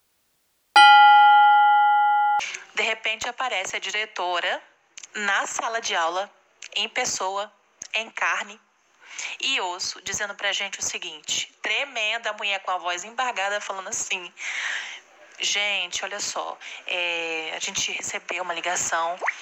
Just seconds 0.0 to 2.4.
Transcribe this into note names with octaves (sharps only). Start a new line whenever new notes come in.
G#5 F6 B6 F#7 G7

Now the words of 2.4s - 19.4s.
De repente aparece a diretora na sala de aula, em pessoa, em carne e osso, dizendo pra gente o seguinte: tremenda, a mulher com a voz embargada, falando assim: Gente, olha só, é, a gente recebeu uma ligação,